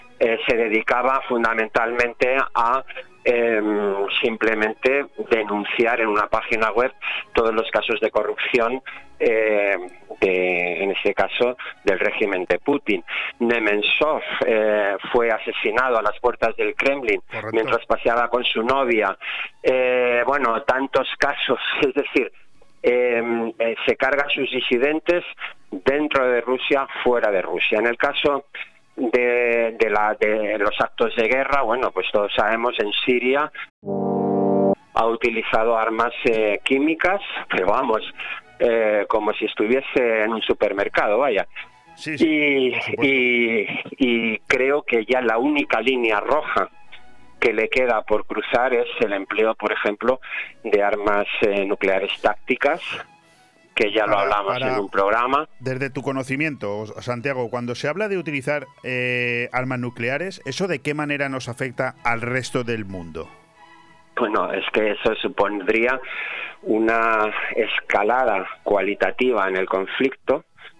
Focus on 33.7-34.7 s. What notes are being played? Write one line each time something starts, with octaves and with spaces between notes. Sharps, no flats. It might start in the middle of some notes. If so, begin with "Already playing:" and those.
G2 D3 G3 A#3